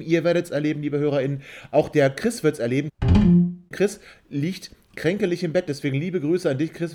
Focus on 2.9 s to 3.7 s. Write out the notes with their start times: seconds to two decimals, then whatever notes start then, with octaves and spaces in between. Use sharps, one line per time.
3.02 C3
3.08 F2
3.15 G#3
3.21 F3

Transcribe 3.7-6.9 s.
Chris liegt kränkelig im Bett. Deswegen liebe Grüße an dich, Chris.